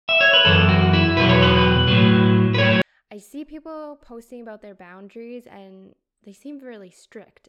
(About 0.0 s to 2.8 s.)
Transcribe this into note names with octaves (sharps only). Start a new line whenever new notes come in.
E5
C#5
B4
F#2 E3 A4
F#4
E4
E2 B2 F#3 B4
C#5
B4
A2 F#3
B4
A2 F#3 C#5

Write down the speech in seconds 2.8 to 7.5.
I see people posting about their boundaries and they seem really strict.